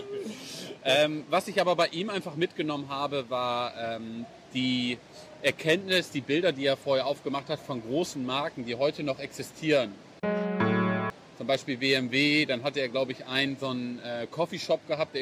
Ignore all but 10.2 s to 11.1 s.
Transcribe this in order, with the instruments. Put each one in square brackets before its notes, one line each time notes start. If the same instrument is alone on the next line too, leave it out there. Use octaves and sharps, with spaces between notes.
[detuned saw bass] F#3 [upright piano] G#3
[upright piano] A2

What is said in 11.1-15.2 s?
Zum Beispiel BMW, dann hatte er, glaube ich, einen so einen äh, Coffeeshop gehabt, der